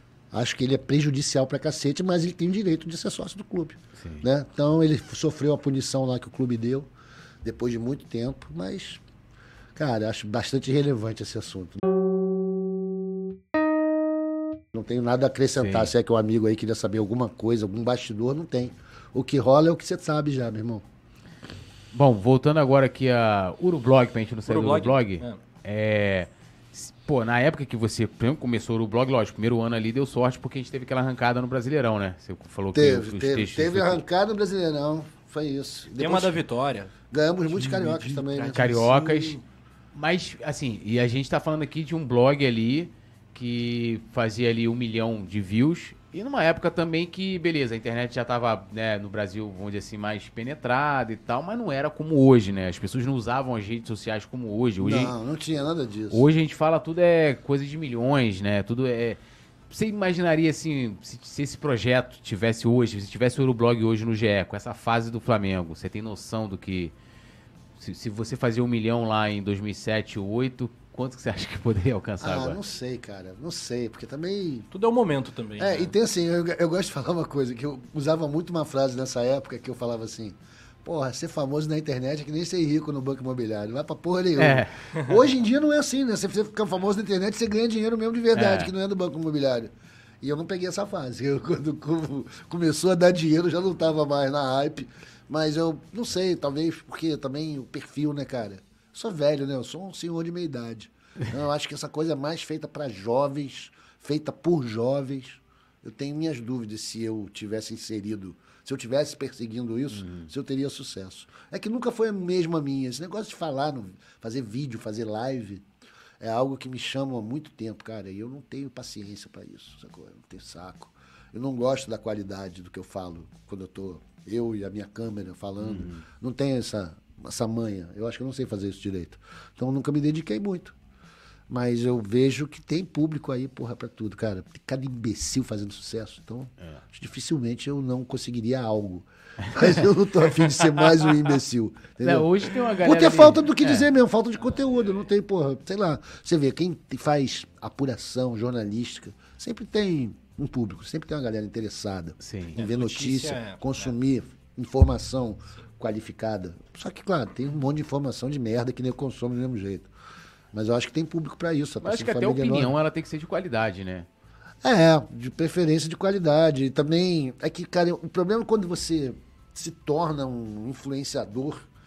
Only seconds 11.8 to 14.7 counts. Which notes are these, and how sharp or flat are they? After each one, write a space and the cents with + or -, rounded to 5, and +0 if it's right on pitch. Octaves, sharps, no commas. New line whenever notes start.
F#3 +0 G4 -45
D#4 +0 D#5 +5